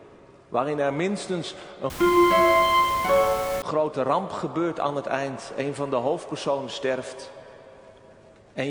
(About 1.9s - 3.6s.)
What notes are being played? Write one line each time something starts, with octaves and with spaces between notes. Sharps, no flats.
F4 C6
C#5 E5
A4 C#5 F#5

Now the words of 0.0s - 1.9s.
Waarin er minstens een